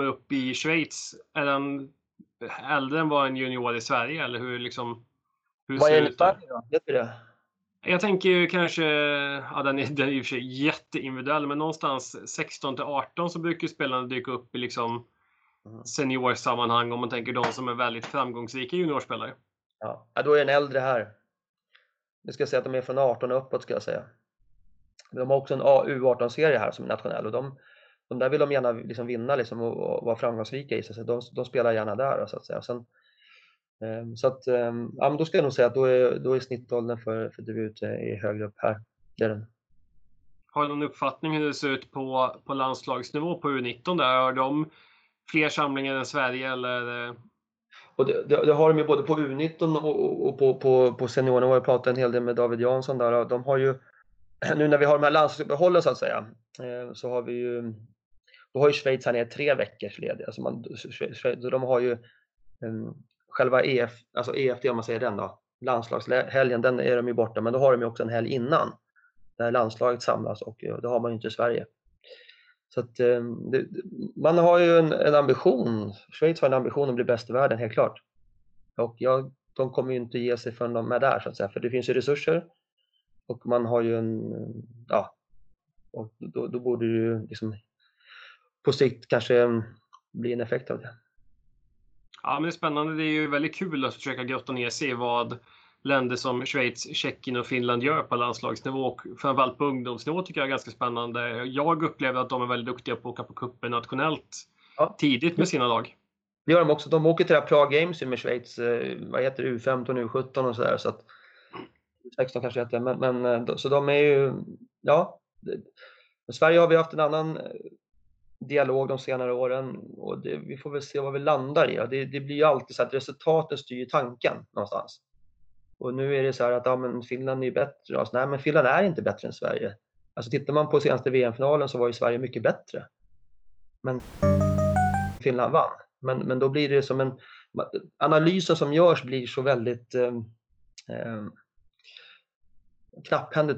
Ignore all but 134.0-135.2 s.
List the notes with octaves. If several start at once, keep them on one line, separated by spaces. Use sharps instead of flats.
F#2 D3 G3 D5
D#5
D#5
F#5
G5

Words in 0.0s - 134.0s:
upp i Schweiz, är den äldre än vad en junior i Sverige eller hur liksom? Hur vad är det? Vet du det? Jag tänker kanske, ja den är, den är i och för sig jätteindividuell, men någonstans 16 till 18 så brukar spelarna dyka upp i liksom mm. seniorsammanhang om man tänker de som är väldigt framgångsrika juniorspelare. Ja, då är en äldre här. Nu ska jag säga att de är från 18 och uppåt ska jag säga. De har också en U18-serie här som är nationell och de, de där vill de gärna liksom vinna liksom och, och vara framgångsrika i. Så de, de spelar gärna där så att säga. Sen, så att, ehm, ja, då ska jag nog säga att då är, då är snittåldern för, för debut är högre upp här. Det är den. Har du någon uppfattning hur det ser ut på, på landslagsnivå på U19? Där? Har de fler samlingar än Sverige eller? Och det, det, det har de ju både på U19 och, och på, på, på seniornivå. Jag pratade en hel del med David Jansson där. De har ju, nu när vi har de här landslagsuppehållen så att säga, eh, så har vi ju, då har ju Schweiz här nere tre veckors lediga. Alltså man, de har ju själva EF, alltså EFT om man säger den då, landslagshelgen, den är de ju borta, men då har de ju också en helg innan där landslaget samlas och eh, det har man ju inte i Sverige. Så att, eh, det, man har ju en, en, ambition, Schweiz har en ambition att bli bäst i världen helt klart. Och jag, de kommer ju inte ge sig förrän de är där så att säga, för det finns ju resurser och man har ju en, ja, och då, då borde det ju liksom på sikt kanske bli en effekt av det. Ja, men det är spännande. Det är ju väldigt kul att försöka grotta ner sig i vad länder som Schweiz, Tjeckien och Finland gör på landslagsnivå och framförallt på ungdomsnivå tycker jag är ganska spännande. Jag upplever att de är väldigt duktiga på att åka på cuper nationellt ja. tidigt med sina lag. Det gör de också. De åker till det här Prague Games med Schweiz, eh, vad heter det, U15, U17 och sådär. Så att, 16 kanske heter men, men eh, så de är ju, ja. I Sverige har vi haft en annan dialog de senare åren och det, vi får väl se vad vi landar i. Det, det blir ju alltid så att resultaten styr tanken någonstans. Och nu är det så här att ja, men Finland är bättre. Alltså, nej, men Finland är inte bättre än Sverige. Alltså tittar man på senaste VM-finalen så var ju Sverige mycket bättre. Men